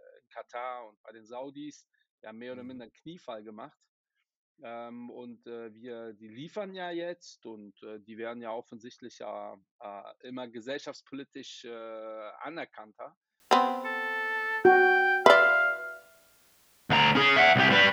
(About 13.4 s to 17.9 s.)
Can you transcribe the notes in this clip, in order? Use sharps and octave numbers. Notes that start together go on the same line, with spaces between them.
B3 C4
A4
F#4 G5
B4 D5 E5 F5 C6
D2 A#5
C#4 G#4
E5 F#5
C2 G4
G3 B4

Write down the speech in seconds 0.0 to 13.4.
Katar und bei den Saudis ja mehr oder mhm. minder einen Kniefall gemacht. Ähm, und äh, wir, die liefern ja jetzt und äh, die werden ja offensichtlich ja äh, immer gesellschaftspolitisch äh, anerkannter.